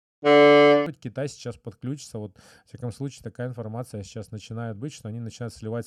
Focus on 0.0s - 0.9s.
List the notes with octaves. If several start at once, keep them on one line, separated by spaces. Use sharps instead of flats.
D3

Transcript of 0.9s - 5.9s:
быть, Китай сейчас подключится. Вот, в всяком случае, такая информация сейчас начинает быть, что они начинают сливать